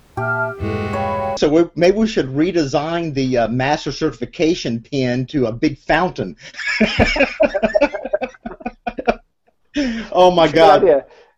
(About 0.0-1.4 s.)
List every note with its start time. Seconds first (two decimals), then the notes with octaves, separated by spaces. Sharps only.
0.17 A#2 G4 E5 A5 F6
0.60 E1 G2 A#2 E3 G#3 E4 F#4 A4
0.93 C#5 F5 G5 B5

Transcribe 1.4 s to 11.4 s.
So we, maybe we should redesign the uh, master certification pin to a big fountain. oh my God!